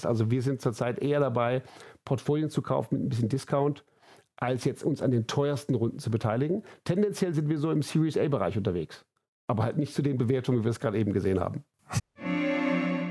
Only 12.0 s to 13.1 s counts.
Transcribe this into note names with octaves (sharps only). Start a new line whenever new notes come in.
F3 C4 D4 C#5